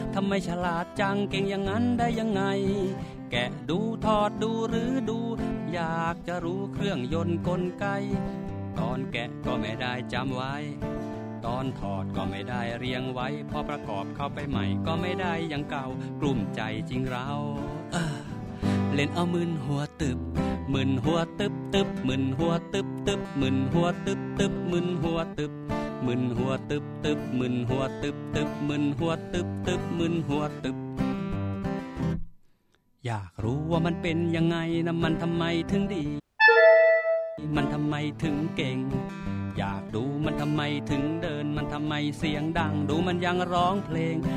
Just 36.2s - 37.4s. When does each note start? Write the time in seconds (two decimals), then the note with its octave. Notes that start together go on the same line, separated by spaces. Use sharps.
36.40 A5
36.48 A#4
36.57 E5